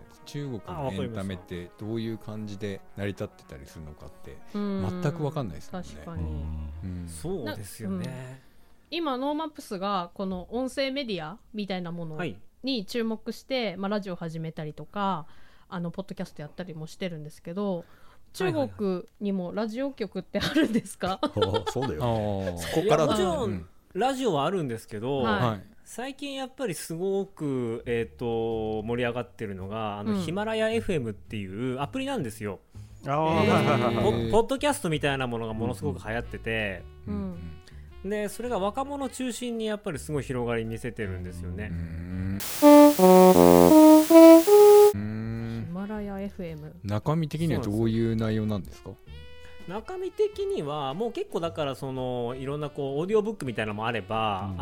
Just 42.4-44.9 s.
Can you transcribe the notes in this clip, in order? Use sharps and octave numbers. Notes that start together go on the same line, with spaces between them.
D4
F#3
F2
D#4
E4
G#4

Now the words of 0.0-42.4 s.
中国あのエンタメってどういう感じで成り立ってたりするのかって全全くわかんないですもんね。確かに、うん。うんそうですよね。今ノーマップスがこの音声メディアみたいなものはい。に注目して、まあ、ラジオ始めたりとかあのポッドキャストやったりもしてるんですけど中国にもラジオ局ってあるんですか、 おそうだよ。あここからもちろん、うんラジオはあるんですけど、はい。はい。最近やっぱりすごく、えー、と盛り上がってるのがあの、うん。ヒマラヤ FM っていうアプリなんですよ、ポポッドキャストみたいなものがものすごく流行ってて、うん。でそれが若者中心にやっぱりすごい広がり見せてるんですよね、